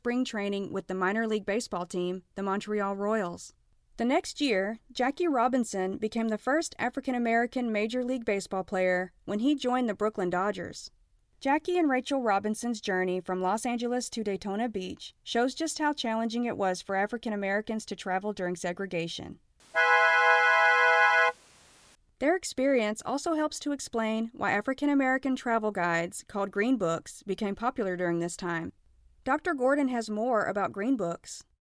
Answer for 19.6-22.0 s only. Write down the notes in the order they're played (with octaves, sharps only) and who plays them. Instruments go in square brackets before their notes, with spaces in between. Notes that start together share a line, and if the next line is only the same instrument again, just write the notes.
[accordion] B4 E5 G#5 C6